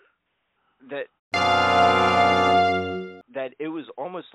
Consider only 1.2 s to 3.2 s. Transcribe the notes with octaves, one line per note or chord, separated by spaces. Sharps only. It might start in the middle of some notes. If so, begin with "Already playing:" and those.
F#2 B2 C4 D4 G#4 B4 D5 F5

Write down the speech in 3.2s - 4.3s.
that it was almost